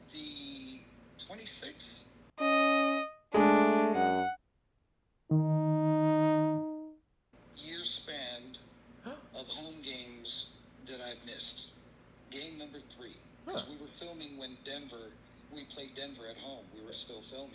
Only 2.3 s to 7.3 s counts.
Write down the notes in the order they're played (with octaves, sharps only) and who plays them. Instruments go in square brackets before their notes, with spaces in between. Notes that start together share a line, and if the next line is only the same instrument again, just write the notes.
[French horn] C#4 [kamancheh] D#5
[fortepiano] G#3 [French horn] A3 [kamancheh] D4
[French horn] F#2 [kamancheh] F#5
[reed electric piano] D#3 [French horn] D#4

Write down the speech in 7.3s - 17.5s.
year span of home games that I've missed. Game number three. Because Huh. we were filming when Denver, we played Denver at home. We were still filming.